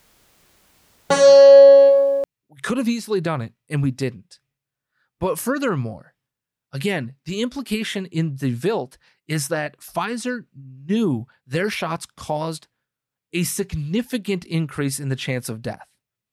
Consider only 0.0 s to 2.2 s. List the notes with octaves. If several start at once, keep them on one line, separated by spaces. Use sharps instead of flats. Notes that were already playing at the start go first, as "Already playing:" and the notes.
C#4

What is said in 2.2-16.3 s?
we could have easily done it and we didn't but furthermore Again, the implication in the Welt is that Pfizer knew their shots caused a significant increase in the chance of death.